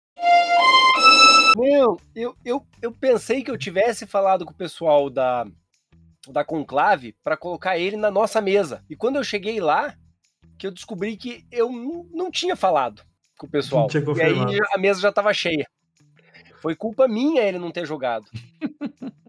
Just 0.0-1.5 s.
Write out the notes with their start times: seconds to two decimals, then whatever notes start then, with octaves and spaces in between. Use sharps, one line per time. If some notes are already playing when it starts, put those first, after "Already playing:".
0.24 F5
0.62 C6
0.98 E6